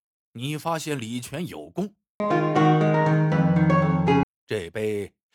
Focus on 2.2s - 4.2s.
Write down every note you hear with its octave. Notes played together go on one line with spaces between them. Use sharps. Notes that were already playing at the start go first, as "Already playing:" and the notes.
Already playing: G#3
D#3 F4
D#3 F#4
G#3
A#4
D#3
F2 B4
D#3
C#5
F2
C#3 G#4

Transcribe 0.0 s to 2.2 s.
你发现李全有功，